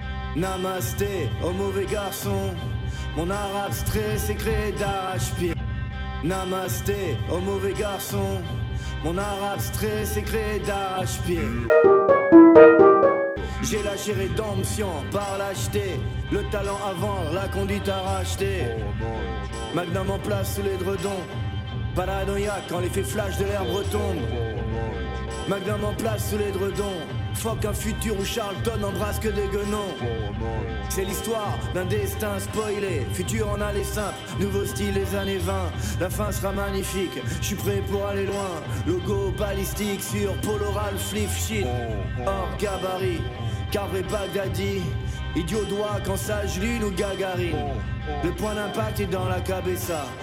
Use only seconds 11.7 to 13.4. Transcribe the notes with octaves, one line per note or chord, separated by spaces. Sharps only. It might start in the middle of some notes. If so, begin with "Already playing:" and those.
Already playing: A#4 D#5
G4
C#5
E4
A#4 D#5
G4
C#5